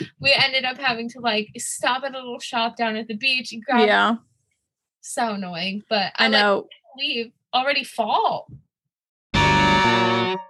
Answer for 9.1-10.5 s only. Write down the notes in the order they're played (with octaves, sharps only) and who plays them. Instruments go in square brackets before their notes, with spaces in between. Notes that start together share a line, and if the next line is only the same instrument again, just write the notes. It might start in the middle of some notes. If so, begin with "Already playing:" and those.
[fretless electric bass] G1 D2 G2 [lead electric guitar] F#3 [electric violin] C#5 D5 [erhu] A#5
[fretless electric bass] A#2